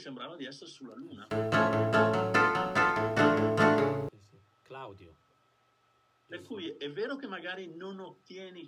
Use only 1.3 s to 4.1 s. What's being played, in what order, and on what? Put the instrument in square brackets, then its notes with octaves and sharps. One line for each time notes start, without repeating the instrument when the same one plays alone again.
[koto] A2
F3 A3 C#4
A2
F3 A3 C#4
F#3
B3 F4 A4
F#3
B3 F4 A4
A2
F3 A3 D4 F#4
A2
F3 A3 D4 F#4
C#3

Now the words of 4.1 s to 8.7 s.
Sì, sì. Claudio. Per cui è vero che magari non ottieni